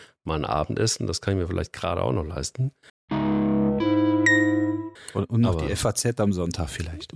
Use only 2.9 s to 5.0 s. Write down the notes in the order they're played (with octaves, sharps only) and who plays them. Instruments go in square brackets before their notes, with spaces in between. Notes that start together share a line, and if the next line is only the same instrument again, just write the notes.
[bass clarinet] C#2 [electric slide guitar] C#3 G#3 D#4
[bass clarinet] G#2 [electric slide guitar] E4
[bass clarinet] G#2 [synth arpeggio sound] A#6